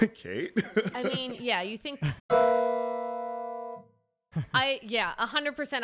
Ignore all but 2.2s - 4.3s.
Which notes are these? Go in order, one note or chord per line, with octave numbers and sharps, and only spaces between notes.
A#3 B4 E5